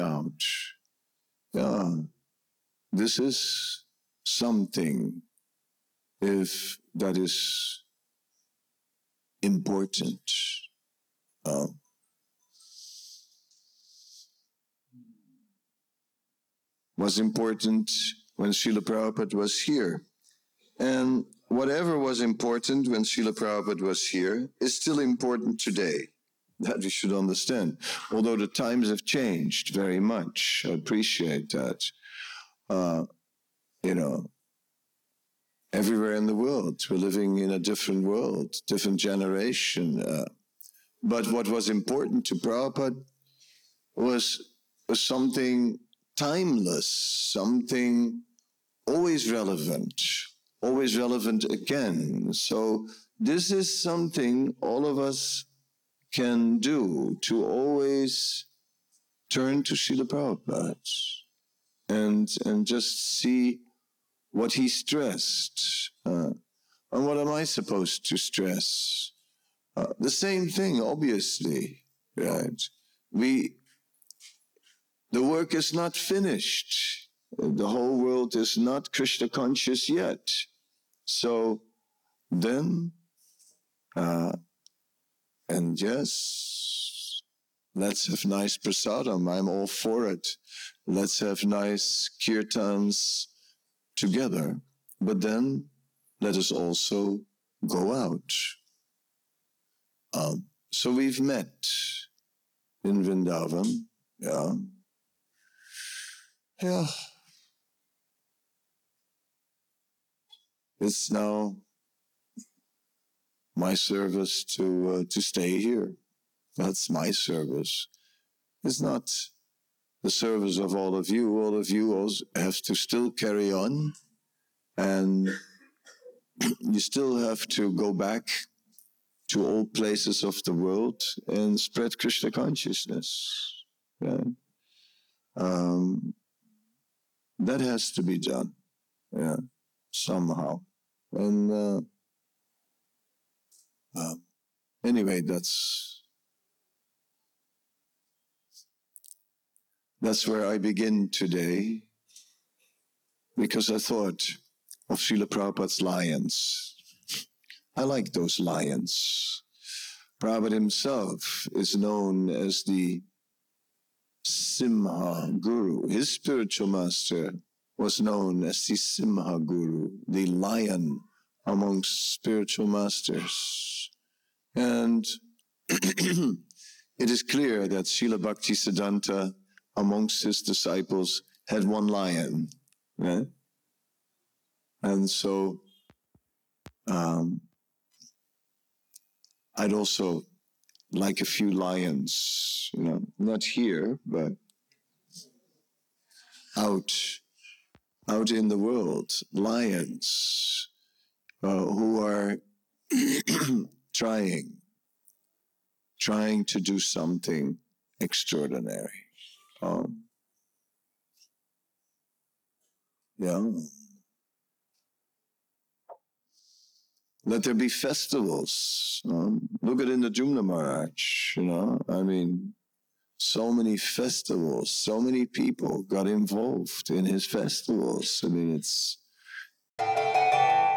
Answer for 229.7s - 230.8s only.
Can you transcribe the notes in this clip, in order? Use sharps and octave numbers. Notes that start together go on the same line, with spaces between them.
A2 F5 G5
A3 F5 G5
A2 F#5 G#5
E3 G5 A5
A2